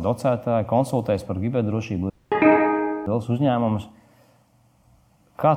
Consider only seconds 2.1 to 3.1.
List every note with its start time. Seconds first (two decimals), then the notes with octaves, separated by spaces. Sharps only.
2.32 G#4
2.42 D#4
2.52 G#4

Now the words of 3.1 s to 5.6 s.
lielus uzņēmumus. Kā